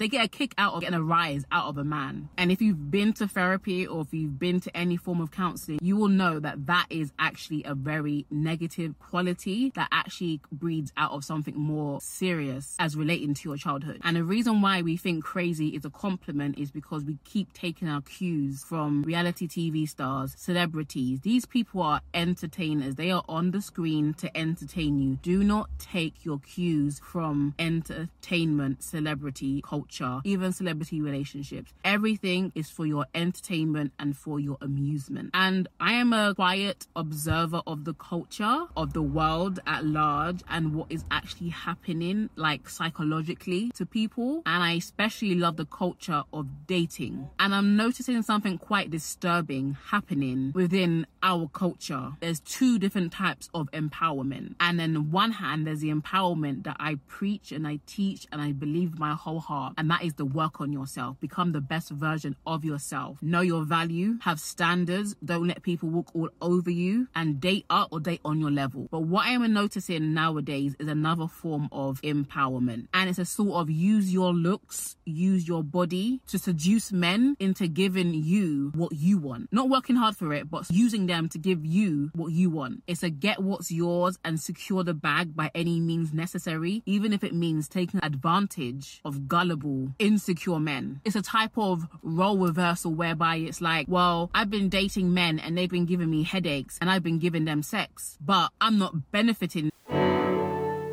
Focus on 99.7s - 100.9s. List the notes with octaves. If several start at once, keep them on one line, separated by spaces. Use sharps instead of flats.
F#2 D3 F#3 B3 E4 A4
A4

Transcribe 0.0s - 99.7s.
They get a kick out of getting a rise out of a man. And if you've been to therapy or if you've been to any form of counseling, you will know that that is actually a very negative quality that actually breeds out of something more serious as relating to your childhood. And the reason why we think crazy is a compliment is because we keep taking our cues from reality TV stars, celebrities. These people are entertainers. They are on the screen to entertain you. Do not take your cues from entertainment, celebrity culture, even celebrity relationships. Everything is for your entertainment and for your amusement. And I am a quiet observer of the culture, of the world at large, and what is actually happening, like psychologically to people. And I especially love the culture of dating. And I'm noticing something quite disturbing happening within our culture. There's two different types of empowerment. And then one hand, there's the empowerment that I preach and I teach and I believe my whole heart. And that is the work on yourself. Become the best version of yourself. Know your value, have standards. Don't let people walk all over you and date up or date on your level. But what I am noticing nowadays is another form of empowerment. And it's a sort of use your looks, use your body to seduce men into giving you what you want. Not working hard for it, but using them to give you what you want. It's a get what's yours and secure the bag by any means necessary, even if it means taking advantage of gullible, insecure men. It's a type of role reversal whereby it's like, well, I've been dating men and they've been giving me headaches and I've been giving them sex, but I'm not benefiting